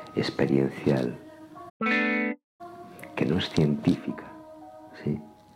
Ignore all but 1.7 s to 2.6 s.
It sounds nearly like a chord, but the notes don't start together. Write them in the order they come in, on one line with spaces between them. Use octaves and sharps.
A3 B3 D4